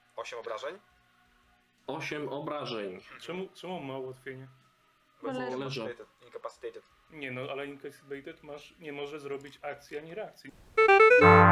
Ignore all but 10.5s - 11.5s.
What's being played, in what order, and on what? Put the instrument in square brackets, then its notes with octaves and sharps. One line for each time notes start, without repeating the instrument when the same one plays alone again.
[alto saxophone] A4
G4
A4
B4
[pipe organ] G2 F3 [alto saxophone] A4